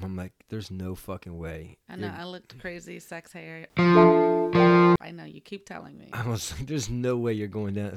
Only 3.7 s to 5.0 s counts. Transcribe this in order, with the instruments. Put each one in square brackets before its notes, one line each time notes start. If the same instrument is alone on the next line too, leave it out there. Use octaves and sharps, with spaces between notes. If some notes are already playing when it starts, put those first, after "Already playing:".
[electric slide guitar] F3
[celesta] D4 F4 A4 E5 A5
[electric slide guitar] F3 [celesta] A#4 D5 G5